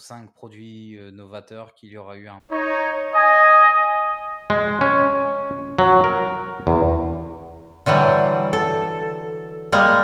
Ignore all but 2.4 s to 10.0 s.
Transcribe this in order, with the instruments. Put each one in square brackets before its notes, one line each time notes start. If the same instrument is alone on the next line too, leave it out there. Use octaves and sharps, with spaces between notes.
[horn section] D#4 C#5
[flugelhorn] D#5 [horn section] G#5
[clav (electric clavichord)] G#3
C#4
F#3
A#4
E2
[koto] D3 E3 F#3 G3
A4
G3 G#3 A#3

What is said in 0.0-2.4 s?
5 produits euh, novateurs qu'il y aura eu à un